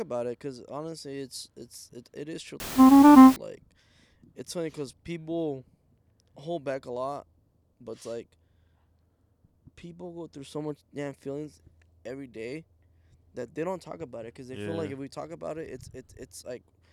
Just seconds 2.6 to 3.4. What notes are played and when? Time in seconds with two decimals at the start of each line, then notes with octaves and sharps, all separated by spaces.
2.78 C4
2.90 C#4
3.03 D4
3.16 C4